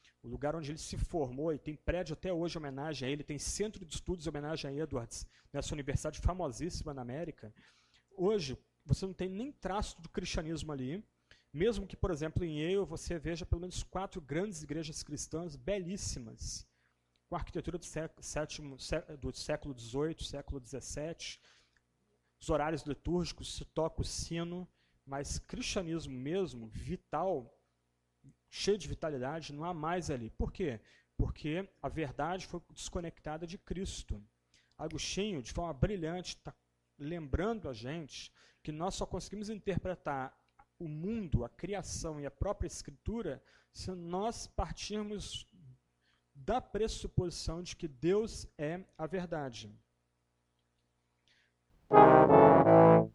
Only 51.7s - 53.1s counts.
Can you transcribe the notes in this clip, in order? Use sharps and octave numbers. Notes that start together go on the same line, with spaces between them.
C2 C3 D#3 G#4
G#1 F#2 C#3 E3 A4
A1 A2 E3